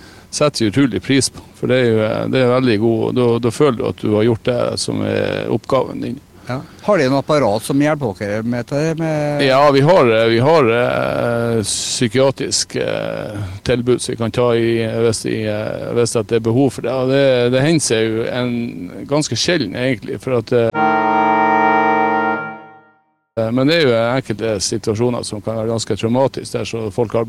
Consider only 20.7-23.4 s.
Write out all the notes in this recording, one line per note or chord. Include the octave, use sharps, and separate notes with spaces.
A2 D#3 A#4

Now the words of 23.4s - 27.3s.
men det er jo enkelte situasjoner som kan være ganske traumatiske der så folk har